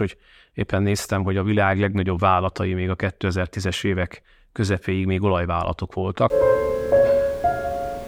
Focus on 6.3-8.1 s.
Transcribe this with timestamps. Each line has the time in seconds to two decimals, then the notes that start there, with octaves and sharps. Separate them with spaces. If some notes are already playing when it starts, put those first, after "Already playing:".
Already playing: A4 C5 C#5
6.41 C5
6.92 C#5
7.44 F5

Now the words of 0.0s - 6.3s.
hogy éppen néztem, hogy a világ legnagyobb vállalatai még a 2010-es évek közepéig még olajvállalatok voltak,